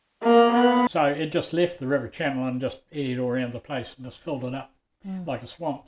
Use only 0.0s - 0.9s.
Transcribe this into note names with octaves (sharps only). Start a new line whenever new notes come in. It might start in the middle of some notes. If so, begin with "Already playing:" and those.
A#3
B3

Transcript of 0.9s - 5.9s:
So it just left the river channel and just eddied all around the place and just filled it up mm. like a swamp.